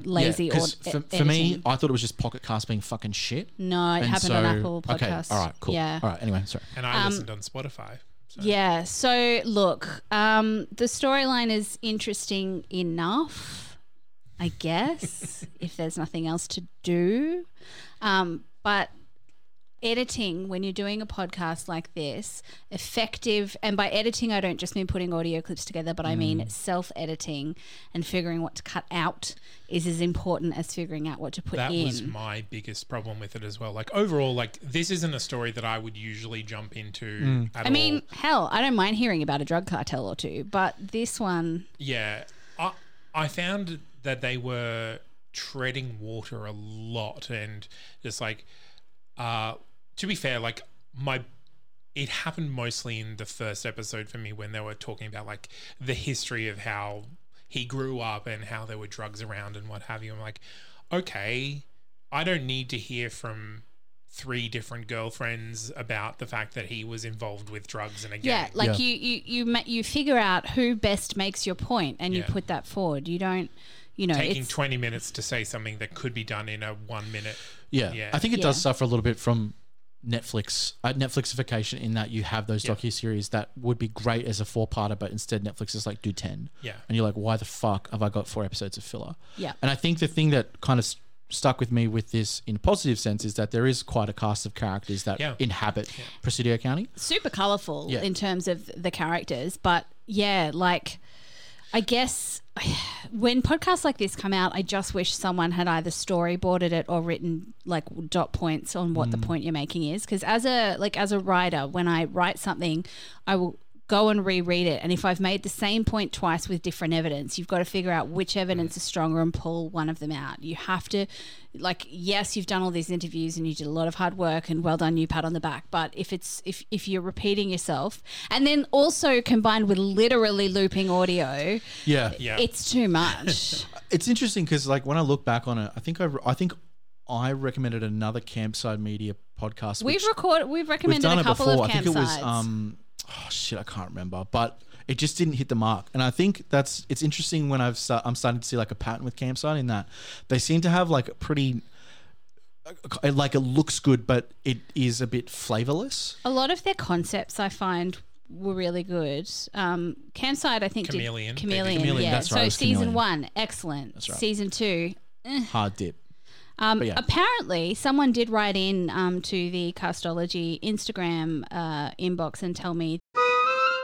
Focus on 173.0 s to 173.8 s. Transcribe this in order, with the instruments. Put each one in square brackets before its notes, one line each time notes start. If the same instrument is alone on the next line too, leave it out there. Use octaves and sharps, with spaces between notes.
[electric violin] B4 [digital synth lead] D#6
[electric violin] C5 [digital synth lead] E6
[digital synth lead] E6
F6